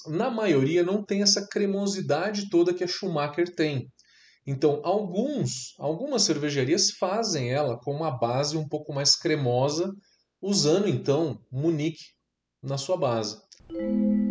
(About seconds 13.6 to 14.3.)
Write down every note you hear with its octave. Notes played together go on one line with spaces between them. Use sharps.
G#3 B3 E4 C5